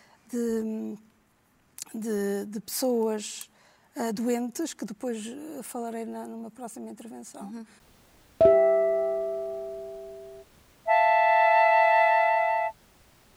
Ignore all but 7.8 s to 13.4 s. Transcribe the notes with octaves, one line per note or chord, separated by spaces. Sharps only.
G4 E5
E5 F5 A5